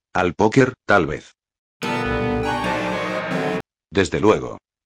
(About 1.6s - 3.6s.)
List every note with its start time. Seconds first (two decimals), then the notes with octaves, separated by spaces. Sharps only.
1.83 A#2 D3 G3 B3 A#4 A5 E6
2.05 B1
2.43 D4 G5 G#5 A#5 C#6 F#6
2.64 F#3 D#4 A4 C5 D5 A5 A#5
2.93 E2 D#3 C#5 D#5
3.31 D3 D#3 F#3 C4